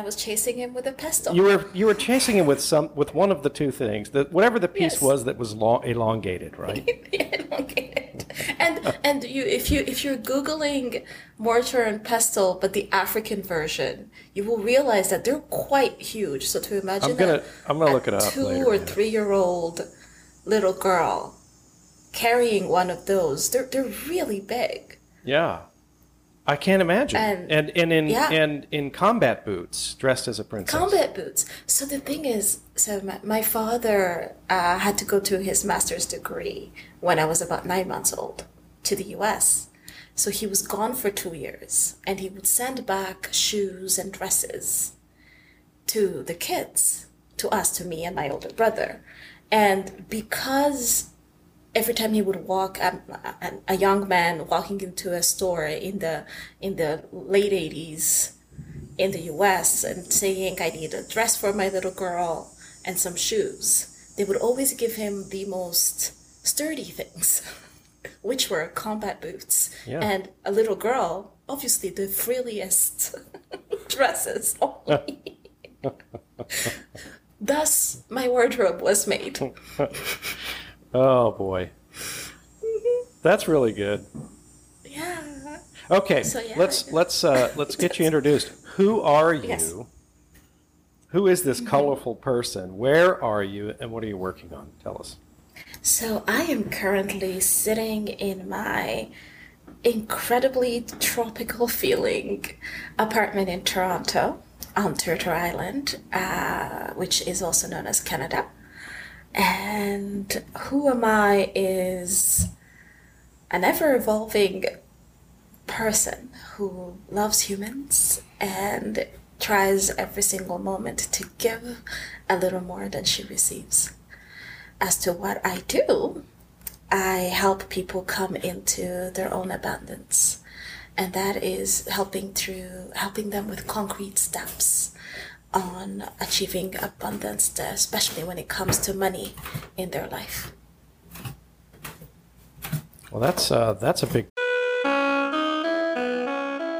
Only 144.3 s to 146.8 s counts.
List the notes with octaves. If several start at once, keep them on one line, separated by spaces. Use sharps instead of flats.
B4
C#4
D#4
E4
B3
C#4
E4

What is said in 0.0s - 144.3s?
was chasing him with a pestle. You were you were chasing him with some with one of the two things that whatever the piece Yes. was that was long, elongated, right? elongated. And and you if you if you're googling mortar and pestle, but the African version, you will realize that they're quite huge. So to imagine I'm gonna a- I'm gonna look it up two later. or yeah. three year old little girl carrying one of those, they're they're really big. Yeah. I can't imagine. And- And and, in yeah. and in combat boots, dressed as a princess. Combat boots. So the thing is, so my, my father uh, had to go to his master's degree when I was about nine months old to the U.S. So he was gone for two years, and he would send back shoes and dresses to the kids, to us, to me and my older brother. And because every time he would walk, um, a, a young man walking into a store in the in the late '80s in the US and saying, I need a dress for my little girl and some shoes, they would always give him the most sturdy things, which were combat boots. Yeah. And a little girl, obviously the frilliest dresses only. Thus, my wardrobe was made. Oh boy. That's really good. Yeah. Okay, So, yeah. let's let's uh, let's get you introduced. Who are you? Yes. Who is this colorful person? Where are you, and what are you working on? Tell us. So I am currently sitting in my incredibly tropical feeling apartment in Toronto on Turtle Island, uh, which is also known as Canada. And who am I is an ever evolving person who loves humans and tries every single moment to give a little more than she receives. As to what I do, I help people come into their own abundance. And that is helping through helping them with concrete steps on achieving abundance, especially when it comes to money in their life. Well, that's uh, that's a big